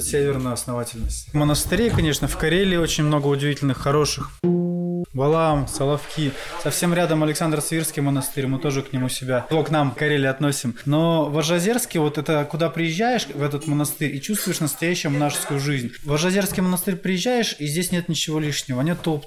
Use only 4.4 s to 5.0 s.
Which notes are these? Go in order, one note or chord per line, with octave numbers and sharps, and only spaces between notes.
F3